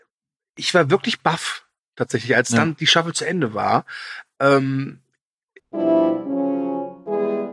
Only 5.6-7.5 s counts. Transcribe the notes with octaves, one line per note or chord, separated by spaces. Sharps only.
B2 F3 G3 D4 E4
C#3 F3 F#3 C#4
E3 G3 G#3 B3 G#4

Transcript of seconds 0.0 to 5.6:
ich war wirklich baff tatsächlich, als Ja. dann die Staffel zu Ende war. Ähm,